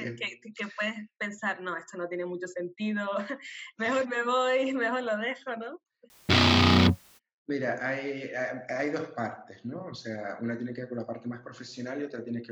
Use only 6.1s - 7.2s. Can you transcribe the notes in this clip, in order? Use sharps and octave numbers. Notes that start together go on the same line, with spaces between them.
F#2 B2